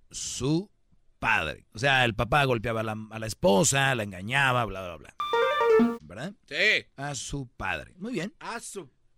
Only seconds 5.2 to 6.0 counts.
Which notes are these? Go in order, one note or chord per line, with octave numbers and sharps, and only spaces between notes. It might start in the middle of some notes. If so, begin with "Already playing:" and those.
Already playing: D6
A#4
C5
D5
A#4
A4
A#3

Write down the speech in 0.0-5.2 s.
su padre. O sea, el papá golpeaba a la, a la esposa, la engañaba, bla, bla, bla,